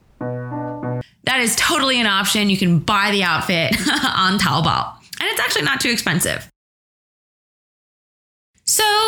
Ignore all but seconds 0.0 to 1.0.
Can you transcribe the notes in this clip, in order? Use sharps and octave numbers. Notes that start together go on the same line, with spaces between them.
B2
D4
B2